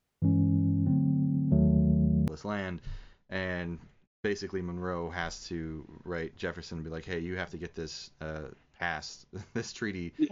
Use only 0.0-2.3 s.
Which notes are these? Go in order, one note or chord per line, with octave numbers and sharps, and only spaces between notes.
G2 E3 G#3 C#4
D3 F#3 A3 C4
D#2 D#3 F#3 A3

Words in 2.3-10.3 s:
this land, and basically Monroe has to write Jefferson and be like, hey, you have to get this uh, passed, this treaty